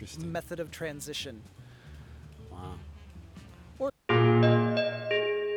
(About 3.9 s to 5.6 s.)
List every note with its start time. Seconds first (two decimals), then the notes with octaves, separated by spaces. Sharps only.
4.09 A#2 G#4
4.43 D#5
4.77 D#5
5.11 G#4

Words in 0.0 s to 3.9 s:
method of transition. Wow. Or